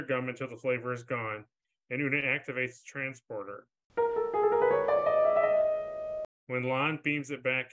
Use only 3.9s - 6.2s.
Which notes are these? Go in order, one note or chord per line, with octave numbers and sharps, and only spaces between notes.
A#4
A4
G#4
A4
A#4
B4
C#5
D5
D#5
E5
E5
D#5